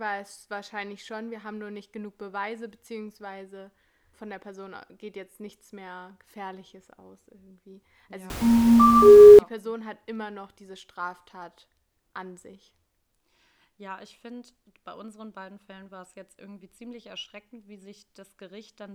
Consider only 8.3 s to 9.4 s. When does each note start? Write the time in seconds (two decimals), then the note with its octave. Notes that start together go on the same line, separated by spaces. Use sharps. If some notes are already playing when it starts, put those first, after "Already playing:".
8.41 A#3
8.80 D6
9.02 G#4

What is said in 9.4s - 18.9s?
die Person hat immer noch diese Straftat an sich. Ja, ich finde, bei unseren beiden Fällen war es jetzt irgendwie ziemlich erschreckend, wie sich das Gericht dann